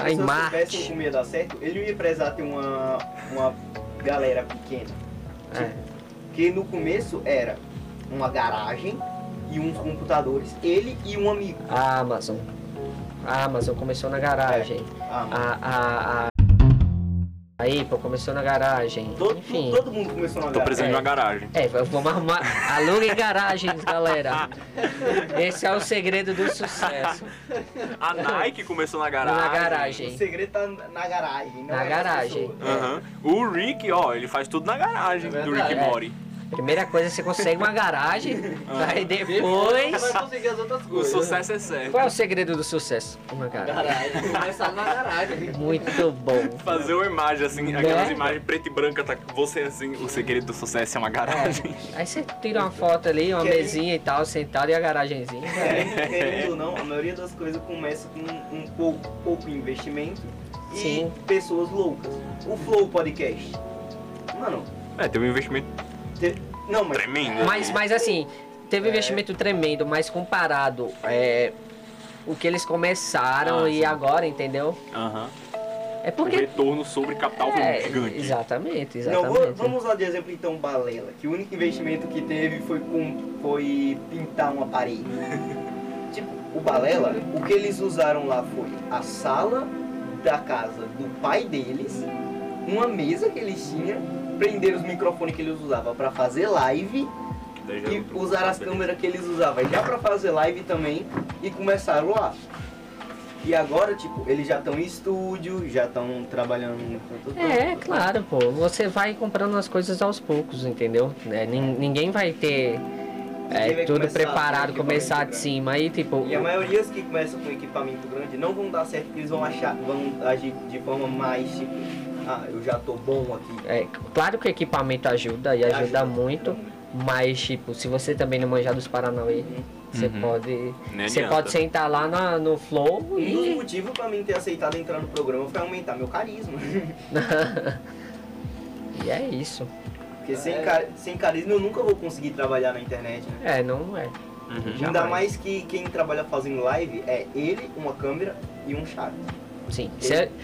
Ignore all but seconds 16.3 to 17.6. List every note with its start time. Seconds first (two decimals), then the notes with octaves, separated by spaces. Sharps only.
16.39 G2
16.49 G2
16.60 C3
16.70 G#2
16.80 F2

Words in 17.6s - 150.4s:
a Apple começou na garagem. todo, Enfim. todo mundo começou na Tô garagem. precisando de uma garagem. É, vamos arrumar. Aluguem garagens, galera. Esse é o segredo do sucesso. A Nike começou na garagem. Na O garagem. segredo tá na garagem. Não Na é garagem. pessoas. Aham. O Rick, ó, ele faz tudo na garagem É do. Rick Mori. Primeira coisa, você consegue uma garagem. Aí Depois depois. vai conseguir as outras O coisas. sucesso é certo. Qual é o segredo do sucesso? Uma garagem. Garagem. Começar na garagem. Muito bom. Fazer uma imagem assim, Né? aquelas imagens preto e branca, tá você assim, o segredo do sucesso é uma garagem. Aí você tira uma foto ali, uma Querem- mesinha e tal, sentado e a garagenzinha. Querendo, querendo ou não, a maioria das coisas começa com um pouco, pouco investimento e Sim. pessoas loucas. O Flow Podcast. Mano, É, teve um investimento te- não, mas tremendo. Mas, mas assim, teve um investimento tremendo, mas comparado é, o que eles começaram Ah, e sim. agora, entendeu? Aham. É O porque. retorno sobre capital foi É, gigante. exatamente, Não, vou- exatamente. vamos usar de exemplo então Balela, que o único investimento que teve foi, com, foi pintar uma parede. tipo, o Balela, o que eles usaram lá foi a sala da casa do pai deles, uma mesa que eles tinham, prenderam os microfones que eles usavam para fazer live e é usaram as câmeras que eles usavam já para fazer live também e começaram lá. E agora, tipo, eles já estão em estúdio, já estão trabalhando tanto É, claro, pô. Você vai comprando as coisas aos poucos, entendeu? É, nin- ninguém vai ter é, vai tudo preparado, com começar de cima. Aí, tipo, E a maioria que começam com equipamento grande não vão dar certo, porque eles vão achar, vão agir de forma mais tipo, ah, eu já tô bom aqui. é, claro que o equipamento ajuda e ajuda, Ajuda, muito. ajuda. Mas, tipo, se você também não manjar dos Paranauê, você Uhum. pode. Você pode sentar lá na- no Flow Um dos e. motivos pra mim ter aceitado entrar no programa foi aumentar meu carisma. e é isso. Porque sem, ca- sem carisma eu nunca vou conseguir trabalhar na internet, né? É, não é. Uhum. Ainda Jamais. mais que quem trabalha fazendo live é ele, uma câmera e um chat. Sim. Se,